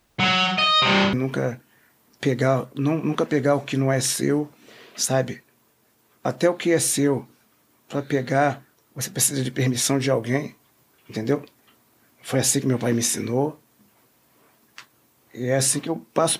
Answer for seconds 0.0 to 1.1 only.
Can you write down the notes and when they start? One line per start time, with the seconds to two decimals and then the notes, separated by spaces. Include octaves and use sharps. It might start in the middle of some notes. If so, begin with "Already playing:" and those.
0.20 F#3
0.58 D#5
0.82 G2 C3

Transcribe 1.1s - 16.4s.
nunca pegar, não, nunca pegar o que não é seu sabe? Até o que é seu, para pegar, você precisa de permissão de alguém, entendeu? Foi assim que meu pai me ensinou. E é assim que eu passo